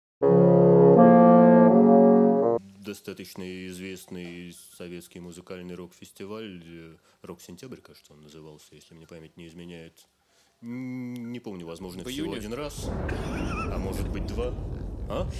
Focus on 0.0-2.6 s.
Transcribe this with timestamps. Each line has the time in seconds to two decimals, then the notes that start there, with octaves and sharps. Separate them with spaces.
0.22 C#2 C#3 F3
0.96 A2 F3 A#3
1.69 C#3 F#3 A#3
2.42 A#2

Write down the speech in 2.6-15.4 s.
достаточно известный советский музыкальный рок-фестиваль э, «Рок-сентябрь», кажется, он назывался, если мне память не изменяет. Не помню, возможно, в всего июне? один раз. А может быть, два. А?